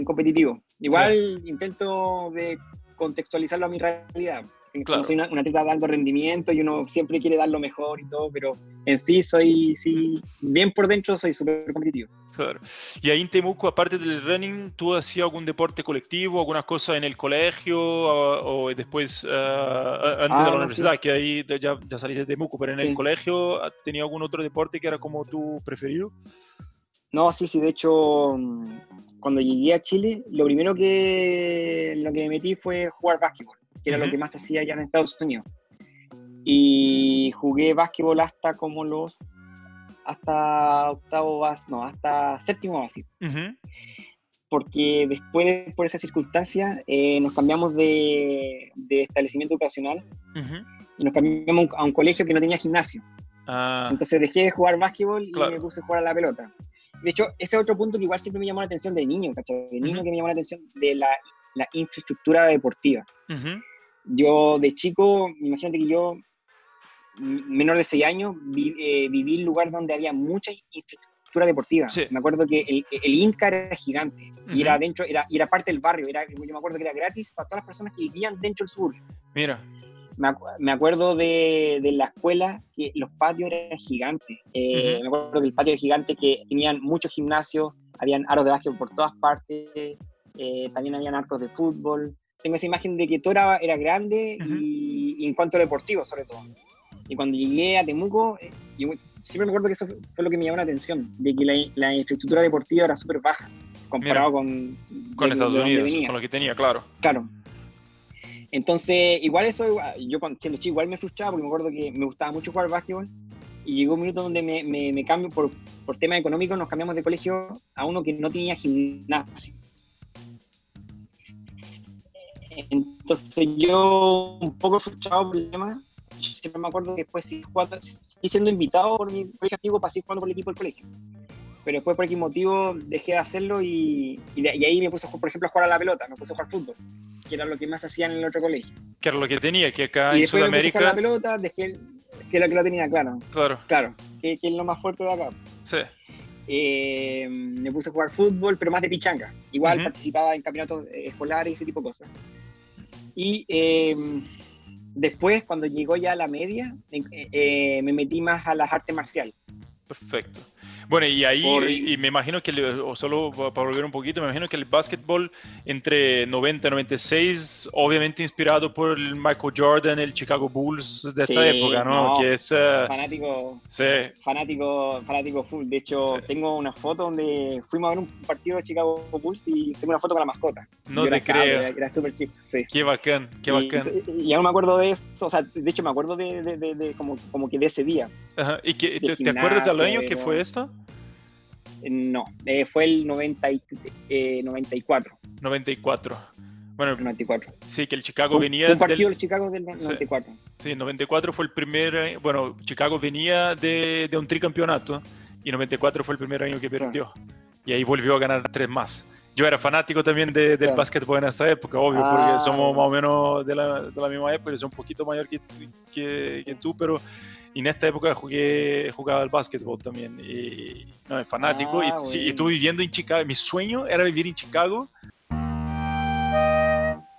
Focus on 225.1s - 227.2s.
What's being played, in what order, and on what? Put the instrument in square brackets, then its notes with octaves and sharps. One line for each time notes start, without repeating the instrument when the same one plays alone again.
[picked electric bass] D#2
[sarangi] G5
[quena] D#5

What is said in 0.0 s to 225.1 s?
competitivo. Igual intento de contextualizarlo a mi realidad. Claro. Soy una, una atleta de alto rendimiento y uno siempre quiere dar lo mejor y todo, pero en sí soy, sí, bien por dentro soy súper competitivo. Claro. Y ahí en Temuco, aparte del running, ¿tú hacías algún deporte colectivo, alguna cosa en el colegio o, después, uh, antes de la ah, universidad, que ahí ya, ya saliste de Temuco, pero en el colegio, ¿tenías algún otro deporte que era como tu preferido? No, sí, sí, de hecho, cuando llegué a Chile, lo primero que, lo que me metí fue jugar básquetbol que era lo que más hacía allá en Estados Unidos. Y jugué básquetbol hasta como los hasta octavo no, hasta séptimo básico. Porque después, por esa circunstancia, eh, nos cambiamos de, establecimiento educacional y nos cambiamos a un colegio que no tenía gimnasio. Ah. Entonces dejé de jugar básquetbol y me puse a jugar a la pelota. De hecho, ese es otro punto que igual siempre me llamó la atención de niño, ¿cachai? De niño que me llamó la atención de la, la infraestructura deportiva. Yo de chico, imagínate que yo, menor de 6 años, eh, viví en un lugar donde había mucha infraestructura deportiva. Me acuerdo que el, el, Inca era gigante y era dentro, era, y era parte del barrio. Era, yo me acuerdo que era gratis para todas las personas que vivían dentro del sur. Mira. Me, acuerdo de, de, la escuela que los patios eran gigantes. Eh, me acuerdo del patio era gigante que tenían muchos gimnasios, habían aros de básquet por todas partes, eh, también habían arcos de fútbol tengo esa imagen de que Tora era grande y, en cuanto a deportivo, sobre todo. Y cuando llegué a Temuco, eh, siempre me acuerdo que eso fue lo que me llamó la atención, de que la, infraestructura deportiva era súper baja, comparado con... Con Estados Unidos, con lo que tenía, claro. Claro. Entonces, igual eso, yo cuando siendo chico igual me frustraba, porque me acuerdo que me gustaba mucho jugar básquetbol, y llegó un minuto donde me, me, me cambio, por, por temas económicos, nos cambiamos de colegio a uno que no tenía gimnasio. Entonces yo un poco frustrado por el tema, siempre me acuerdo que después sí, jugando, siendo invitado por mi colegio antiguo para seguir jugando por el equipo del colegio. Pero después por qué motivo dejé de hacerlo y, y, ahí me puse, por ejemplo, a jugar a la pelota, me puse a jugar fútbol, que era lo que más hacían en el otro colegio. Que era lo que tenía, que acá y en Sudamérica... Me puse a jugar a la pelota, dejé, que era lo que lo tenía, claro. Claro. Claro, que, que es lo más fuerte de acá. Sí. Eh, me puse a jugar fútbol, pero más de pichanga. Igual participaba en campeonatos escolares y ese tipo de cosas. Y eh, después, cuando llegó ya a la media, eh, me metí más a las artes marciales. Perfecto. Bueno, y ahí, y, me imagino que, o solo para volver un poquito, me imagino que el básquetbol entre 90 y 96, obviamente inspirado por el Michael Jordan, el Chicago Bulls de esta época, ¿no? Que es... Uh, fanático, sí. fanático, fanático full. De hecho, tengo una foto donde fuimos a ver un partido de Chicago Bulls y tengo una foto con la mascota. No te creo. Era, súper chico, sí. Qué bacán, qué bacán. Y, aún me acuerdo de eso, o sea, de hecho me acuerdo de, de, de, como, como que de ese día. Ajá. ¿Y que, te, acuerdas del año que fue esto? No, eh, fue el 90 eh, 94. 94. Bueno, 94. Sí, que el Chicago venía. Un partido del, Chicago del 94. Sí, 94 fue el primer. Eh, bueno, Chicago venía de, de, un tricampeonato y 94 fue el primer año que perdió. Y ahí volvió a ganar tres más. Yo era fanático también de, del básquetbol en esa época, obvio, porque ah. somos más o menos de la, de la misma época, yo soy un poquito mayor que, que, que tú, pero Y en esta época jugué, jugaba al básquetbol también. Y, no, es fanático. y, Ah, sí, bueno. estuve viviendo en Chicago. Mi sueño era vivir en Chicago